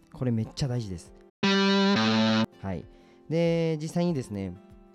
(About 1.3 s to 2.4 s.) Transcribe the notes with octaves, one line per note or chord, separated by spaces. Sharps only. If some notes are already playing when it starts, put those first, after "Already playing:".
G3
A2